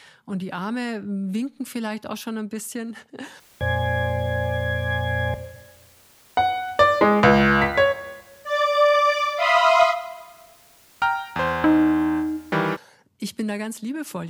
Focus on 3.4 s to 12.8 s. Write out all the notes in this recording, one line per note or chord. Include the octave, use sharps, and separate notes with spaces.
F2 A#2 C5 D5 G#5 G#6
F#5
D5
G#3
C#2
B6
C#5
D5 D6
E5 F5 B5 C6 D#6
G5 A#5 F6
E2 C5
D#4
D#3 E3 G3